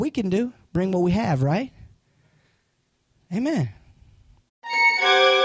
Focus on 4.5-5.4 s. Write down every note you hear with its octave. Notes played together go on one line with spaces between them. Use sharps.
A#5 C#7
G4 C5 F#5 D6 G#6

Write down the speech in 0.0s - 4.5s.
we can do. Bring what we have, right? Amen.